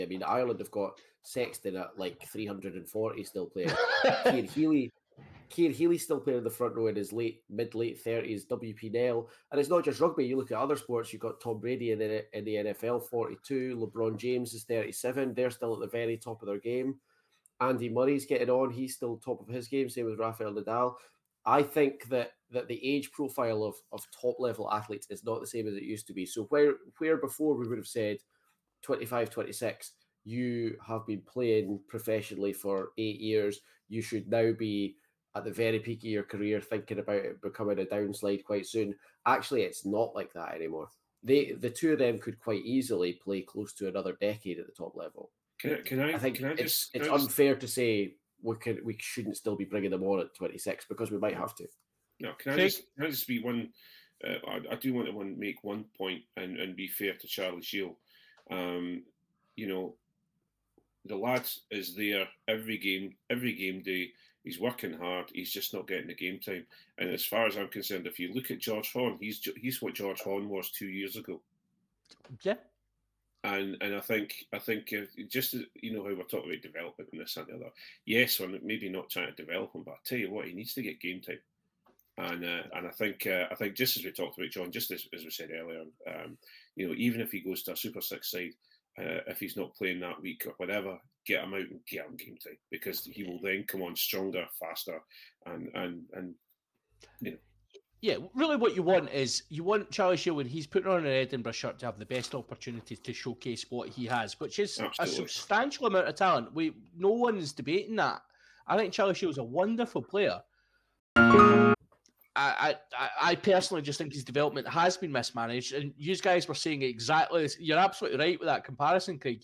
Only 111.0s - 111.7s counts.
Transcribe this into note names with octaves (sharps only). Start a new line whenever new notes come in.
A#2 F6
G#3 C#6
D#6
A#2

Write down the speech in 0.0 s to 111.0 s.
I mean, Ireland have got Sexton at like 340 still playing. Cian Healy, Cian Healy still playing in the front row in his late mid late 30s. WP Nel, and it's not just rugby. You look at other sports. You've got Tom Brady in the in the NFL, 42. LeBron James is 37. They're still at the very top of their game. Andy Murray's getting on. He's still top of his game. Same with Rafael Nadal. I think that that the age profile of, of top level athletes is not the same as it used to be. So where where before we would have said 25, 26, you have been playing professionally for eight years, you should now be at the very peak of your career thinking about it becoming a downslide quite soon. Actually, it's not like that anymore. They the two of them could quite easily play close to another decade at the top level. Can I? Can I? I think can I it's just? can it's I just- unfair to say we could we shouldn't still be bringing them on at 26 because we might have to. No, can I just can I just be one? Uh, I, I do want to one, make one point and, and be fair to Charlie Shiel. Um, you know, the lad is there every game, every game day. He's working hard. He's just not getting the game time. And as far as I'm concerned, if you look at George Horne, he's he's what George Horne was two years ago. yeah, And and I think I think uh, just as- you know how we're talking about development and this and the other. Yes, we're maybe not trying to develop him, but I tell you what, he needs to get game time. And uh, and I think uh, I think just as we talked about John, just as, as we said earlier, um, you know, even if he goes to a Super Six side, uh, if he's not playing that week or whatever, get him out and get him game time because he will then come on stronger, faster, and and and yeah. Really, what you want is you want Charlie Shiel when he's putting on an Edinburgh shirt to have the best opportunity to showcase what he has, which is Absolutely. a substantial amount of talent. We no one's debating that. I think Charlie Shiel's a wonderful player.